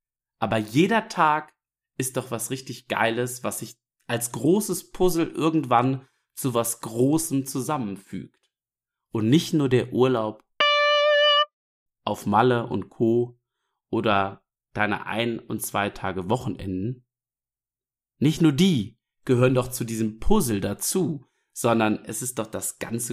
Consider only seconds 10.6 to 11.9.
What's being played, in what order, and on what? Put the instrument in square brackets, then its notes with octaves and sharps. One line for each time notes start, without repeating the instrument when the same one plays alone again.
[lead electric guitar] D5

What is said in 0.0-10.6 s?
Aber jeder Tag ist doch was richtig Geiles, was sich als großes Puzzle irgendwann zu was Großem zusammenfügt und nicht nur der Urlaub